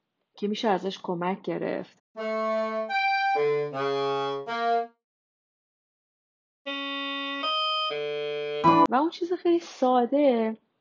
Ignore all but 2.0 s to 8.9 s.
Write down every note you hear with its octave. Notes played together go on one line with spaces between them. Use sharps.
A3
G5
D3
C#3
A#3
C#4
D#5
D3
E3 D4 B4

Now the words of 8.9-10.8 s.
و اون چیز خیلی ساده